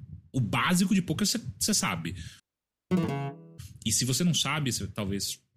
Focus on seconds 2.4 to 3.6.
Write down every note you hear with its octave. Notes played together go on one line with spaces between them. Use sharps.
F#3
E3
A2
C#3